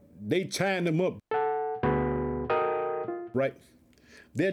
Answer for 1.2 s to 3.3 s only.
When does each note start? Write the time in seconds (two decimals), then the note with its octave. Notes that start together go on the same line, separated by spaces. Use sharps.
1.31 A4 F#5
1.83 D2 B3 F#4 G#4 B5
2.50 F#4 A4 A#4 D#5 G5 D#6
3.08 F4